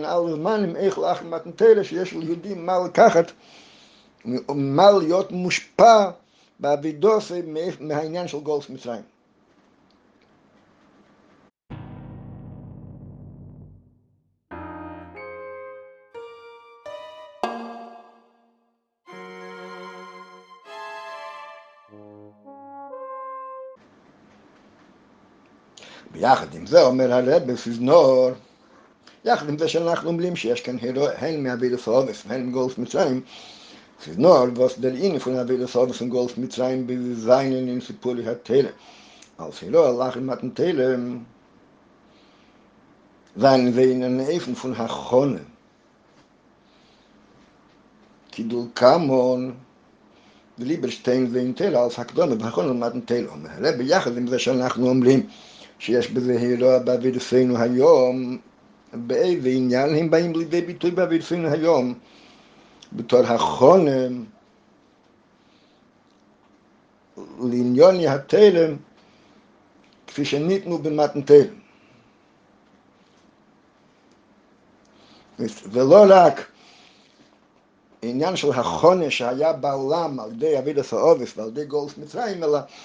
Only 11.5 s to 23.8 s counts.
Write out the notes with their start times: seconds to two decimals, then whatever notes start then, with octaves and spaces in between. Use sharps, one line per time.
11.70 F#1 G2 B2 D#3
14.51 F2 D4 D#4 F4
15.15 G#4 C5 C#7
16.14 A#4 D6
16.86 D5 D#5 B5
17.43 A#3
19.08 F#3 A#4 C6
20.66 G#4 E5 G#5 A5 C6
21.11 D5
21.90 G#2
22.46 C#4
22.91 C5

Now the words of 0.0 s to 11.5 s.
על זמנים איך לאחר מתנתלה שיש ליהודים מה לקחת מה להיות מושפע באבידוס מהעניין של גולס מצרים.